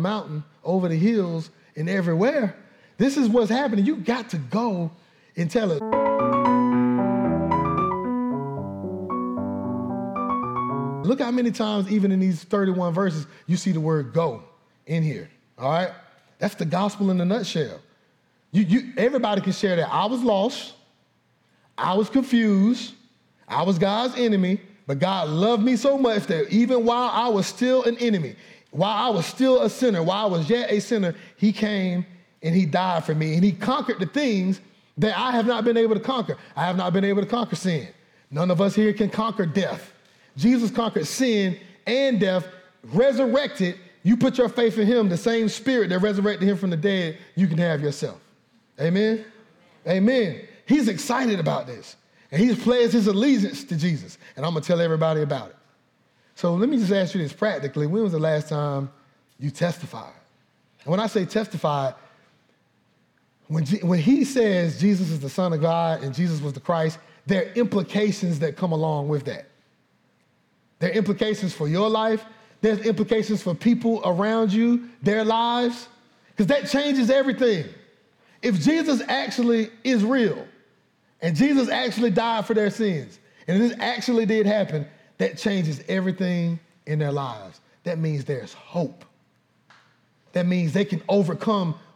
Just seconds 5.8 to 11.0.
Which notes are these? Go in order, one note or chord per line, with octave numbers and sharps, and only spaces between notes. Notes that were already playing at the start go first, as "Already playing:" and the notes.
Already playing: A3
C#4 B5
B5
B2 D6
C#6
B3 B5
B2
G3
E2
C#3 B5
D6
F#3 D6
B5
B3
C#3
G2
F#3
B3 C#6
G2
B2
G3
B3 D6
C#6
B2 D6
C#6
C#3